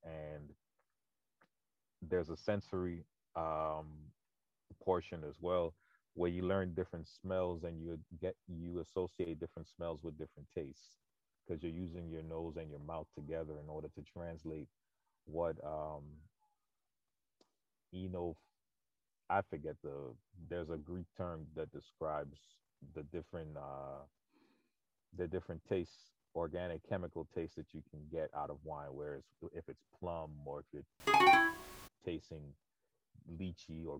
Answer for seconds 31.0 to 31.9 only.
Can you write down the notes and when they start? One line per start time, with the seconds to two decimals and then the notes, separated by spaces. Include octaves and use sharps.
31.07 G#4
31.14 G#5
31.20 F#4
31.27 G5
31.33 E4